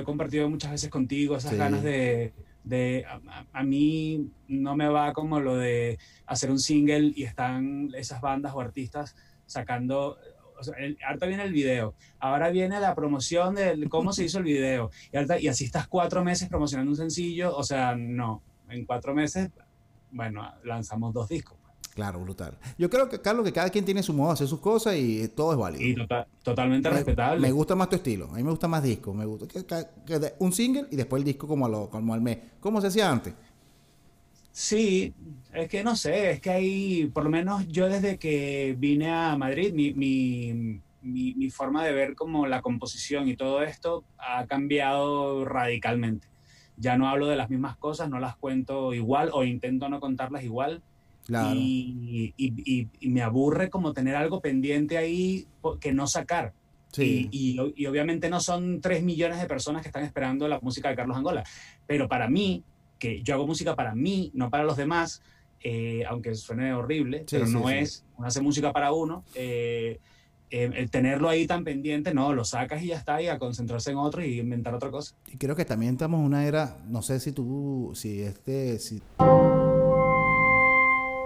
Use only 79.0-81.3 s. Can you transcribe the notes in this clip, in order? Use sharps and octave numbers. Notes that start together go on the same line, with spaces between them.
A1 D#3 G3 C4 A#5
C6